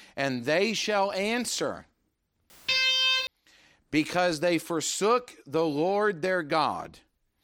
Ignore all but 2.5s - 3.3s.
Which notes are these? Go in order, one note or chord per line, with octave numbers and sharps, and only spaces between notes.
C5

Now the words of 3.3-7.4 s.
Because they forsook the Lord their God